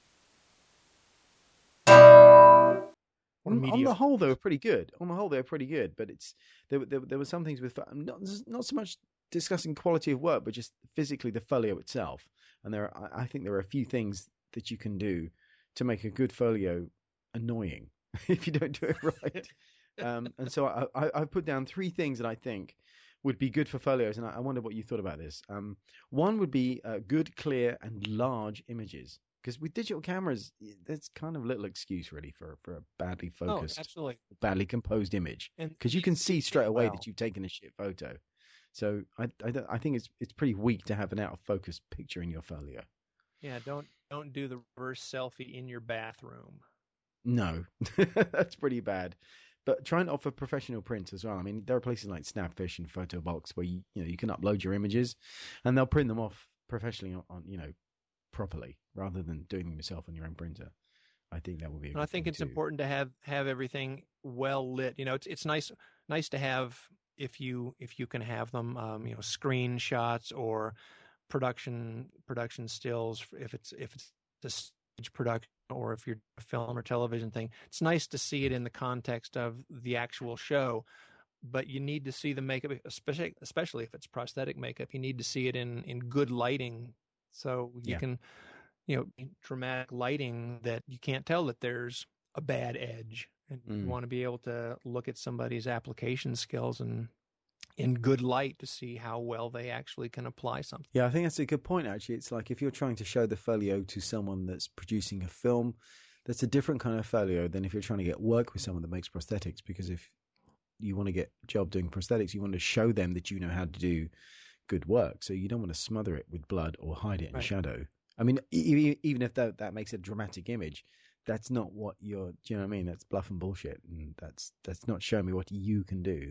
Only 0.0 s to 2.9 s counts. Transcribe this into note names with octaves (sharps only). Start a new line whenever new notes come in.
B2 G3 E4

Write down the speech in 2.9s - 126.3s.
On, on, the whole, they were pretty good. On the whole, they were pretty good. But it's there. There, there were some things with not not so much discussing quality of work, but just physically the folio itself. And there, are, I think there are a few things that you can do to make a good folio annoying if you don't do it right. Um, and so I, I, I put down three things that I think would be good for folios, and I, I wonder what you thought about this. Um, one would be uh, good, clear, and large images. Because with digital cameras, there's kind of little excuse really for, for a badly focused, oh, absolutely. badly composed image. Because you can see straight away that you've taken a shit photo. So I, I, I, think it's it's pretty weak to have an out of focus picture in your folio. Yeah, don't don't do the reverse selfie in your bathroom. No, that's pretty bad but try and offer professional print as well. I mean, there are places like Snapfish and PhotoBox where you you know you can upload your images, and they'll print them off professionally on, on you know properly rather than doing them yourself on your own printer. I think that would be. I think it's too. important to have have everything well lit. You know, it's it's nice nice to have if you if you can have them, um, you know, screenshots or production production stills if it's if it's a stage production or if you're a film or television thing, it's nice to see it in the context of the actual show. But you need to see the makeup, especially especially if it's prosthetic makeup. You need to see it in in good lighting, so you yeah. can, you know, dramatic lighting that you can't tell that there's a bad edge, and mm. you want to be able to look at somebody's application skills and in good light to see how well they actually can apply something. Yeah, I think that's a good point, actually. It's like if you're trying to show the folio to someone that's producing a film, that's a different kind of folio than if you're trying to get work with someone that makes prosthetics. Because if you want to get a job doing prosthetics, you want to show them that you know how to do good work. So you don't want to smother it with blood or hide it in right. shadow. I mean, even if that, that makes a dramatic image, that's not what you're. Do you know what I mean? That's bluff and bullshit, and that's that's not showing me what you can do.